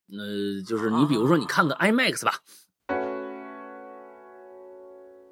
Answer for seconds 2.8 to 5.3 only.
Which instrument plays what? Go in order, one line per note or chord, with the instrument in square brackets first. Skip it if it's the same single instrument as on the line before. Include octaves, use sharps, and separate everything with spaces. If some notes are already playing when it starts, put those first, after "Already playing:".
[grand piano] A3 C#4 F#4 B4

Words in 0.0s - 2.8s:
呃，就是你比如说，你看个 IMAX 吧，